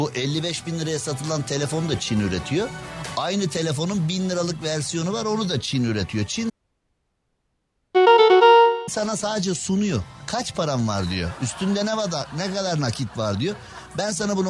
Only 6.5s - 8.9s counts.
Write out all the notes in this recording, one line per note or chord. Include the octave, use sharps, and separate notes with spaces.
F#4
A#4
A4
F#4
A#4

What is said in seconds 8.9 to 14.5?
sana sadece sunuyor. Kaç param var diyor. Üstünde ne, var, ne kadar nakit var diyor. Ben sana bunu